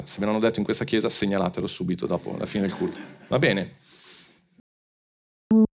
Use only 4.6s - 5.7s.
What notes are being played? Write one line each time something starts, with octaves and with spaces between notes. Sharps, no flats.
A3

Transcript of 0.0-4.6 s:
Se ve l'hanno detto in questa chiesa, segnalatelo subito dopo la fine del culto. Va bene?